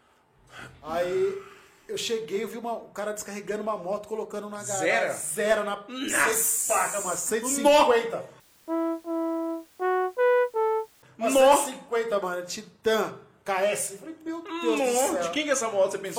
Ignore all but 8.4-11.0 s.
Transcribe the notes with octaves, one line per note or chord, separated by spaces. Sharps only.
E4
E4
F#4
B4
A4